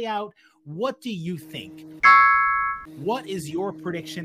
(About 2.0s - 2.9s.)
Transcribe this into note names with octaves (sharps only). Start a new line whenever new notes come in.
C#6 E6 G#6 C7 C#7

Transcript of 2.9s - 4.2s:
What is your prediction?